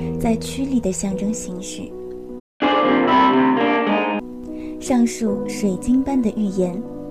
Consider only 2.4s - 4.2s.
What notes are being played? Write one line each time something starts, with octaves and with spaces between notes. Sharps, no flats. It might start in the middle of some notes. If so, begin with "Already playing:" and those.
D4 G#4 C5 D5
C3 D#3 F3 A#3
C3 G3 E4
D2 C3
A#3 D4
G#3 D#4